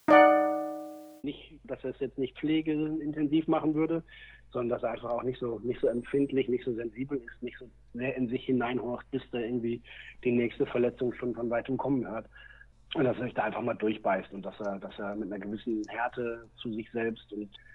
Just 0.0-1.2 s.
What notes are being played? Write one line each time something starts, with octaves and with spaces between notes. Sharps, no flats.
D#4 D5 F#5